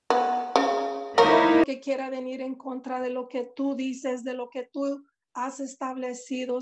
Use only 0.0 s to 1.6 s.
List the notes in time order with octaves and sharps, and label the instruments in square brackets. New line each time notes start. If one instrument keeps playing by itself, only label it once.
[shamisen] B3
C#3
[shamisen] F3 A#4 C#5 [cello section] A#3 D#4 E4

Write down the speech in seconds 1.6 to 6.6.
que quiera venir en contra de lo que tú dices, de lo que tú has establecido,